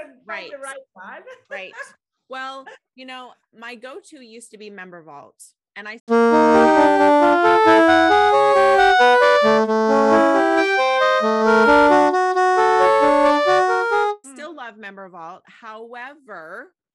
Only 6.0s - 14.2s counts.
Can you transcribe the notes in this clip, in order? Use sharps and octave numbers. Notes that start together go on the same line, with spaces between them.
A#3
D#4
G4
D4
D4
F4
A4
E4
F#5
G#4
C#5
G4
F#5
B4
D5
A3
A3
C#4
E4
G4
G5
C5
D#5
A3
A#4
D4
F#4
F#4
F#4
A4
C#5
D4
D5
F#4
A#4
G#4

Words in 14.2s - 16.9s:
still love Member Vault. However,